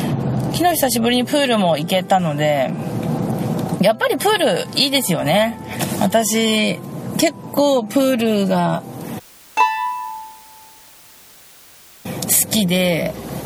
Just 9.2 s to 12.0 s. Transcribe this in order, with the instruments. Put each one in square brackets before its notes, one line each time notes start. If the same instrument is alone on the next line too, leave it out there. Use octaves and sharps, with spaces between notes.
[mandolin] A5 B5